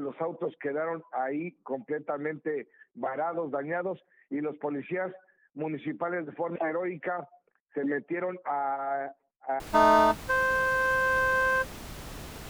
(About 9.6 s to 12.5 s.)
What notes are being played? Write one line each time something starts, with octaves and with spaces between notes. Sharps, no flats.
A3 D#4
C5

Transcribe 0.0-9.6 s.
Los autos quedaron ahí completamente varados, dañados y los policías municipales de forma heroica se metieron a,